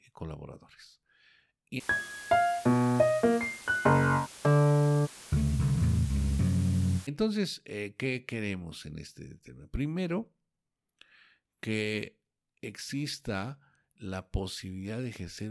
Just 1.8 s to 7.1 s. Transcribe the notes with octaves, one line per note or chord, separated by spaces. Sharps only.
G#6
F5
B2
D#5
A#3
C7
F#6
F#1
D3
D2 C#3 A3
C2 D3
E2 A2 C3
C#2 G2
F#2 C3 F3